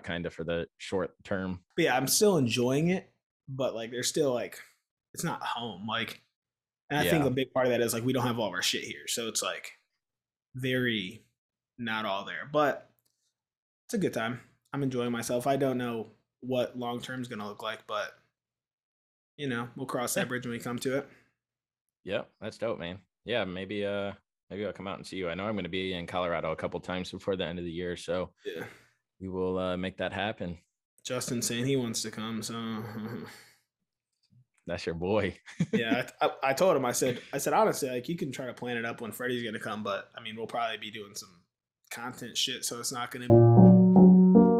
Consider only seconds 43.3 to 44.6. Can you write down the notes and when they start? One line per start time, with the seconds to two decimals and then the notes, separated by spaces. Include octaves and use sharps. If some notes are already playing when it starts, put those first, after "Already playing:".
Already playing: A#2
43.57 F#3
43.96 F#3
44.35 A#3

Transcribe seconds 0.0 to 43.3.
kind of for the short term. But yeah, I'm still enjoying it, but like there's still like it's not home. Like, and I think a big part of that is like we don't have all of our shit here, so it's like very not all there. But it's a good time. I'm enjoying myself. I don't know what long term is gonna look like, but you know, we'll cross that bridge when we come to it. Yep, that's dope, man. Yeah, maybe uh maybe I'll come out and see you. I know I'm going to be in Colorado a couple times before the end of the year, so Yeah. we will uh, make that happen. Justin saying he wants to come, so That's your boy. yeah, I, I, I told him. I said, I said honestly, like you can try to plan it up when Freddy's gonna come, but I mean, we'll probably be doing some content shit, so it's not gonna